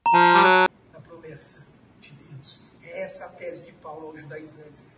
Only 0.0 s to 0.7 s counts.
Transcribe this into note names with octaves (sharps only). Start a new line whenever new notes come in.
A#5
F3 A5
G3
F#3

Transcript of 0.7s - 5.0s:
na promessa de Deus. É essa a tese de Paulo aos judaizantes.